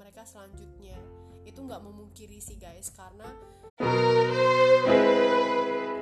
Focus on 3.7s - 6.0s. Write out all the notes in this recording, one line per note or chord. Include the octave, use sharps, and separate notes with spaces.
B2 F#3 B3 A#4
C5
G#3 C4 E4 G#4 B4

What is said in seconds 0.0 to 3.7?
mereka selanjutnya. Itu nggak memungkiri sih guys karena